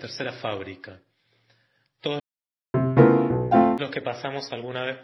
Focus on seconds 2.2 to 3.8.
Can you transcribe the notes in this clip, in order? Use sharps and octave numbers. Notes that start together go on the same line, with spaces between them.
C3
C#3 A3 B3 E4 F4 A#4
B1
A3 C4 F4 F5 G5